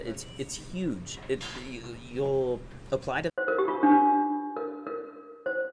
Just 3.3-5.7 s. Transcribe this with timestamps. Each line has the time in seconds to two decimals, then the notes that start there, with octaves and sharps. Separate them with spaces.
3.38 C5
3.48 A#4
3.58 G4
3.68 F4
3.83 D4
4.56 A#4
4.87 A#4
5.46 C5